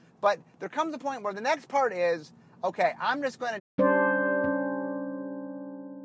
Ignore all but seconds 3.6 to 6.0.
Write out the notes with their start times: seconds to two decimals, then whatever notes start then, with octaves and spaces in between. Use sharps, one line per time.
3.78 G3 C#4 D4 C5 D5
4.44 C#4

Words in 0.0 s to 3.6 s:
but there comes a point where the next part is, okay, I'm just going to